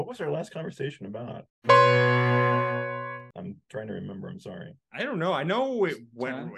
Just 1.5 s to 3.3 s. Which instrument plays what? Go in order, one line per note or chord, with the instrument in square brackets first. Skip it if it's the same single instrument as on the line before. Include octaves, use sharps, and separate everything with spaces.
[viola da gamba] B2 [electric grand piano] B4 C#5 C6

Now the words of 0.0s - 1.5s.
What was our last conversation about?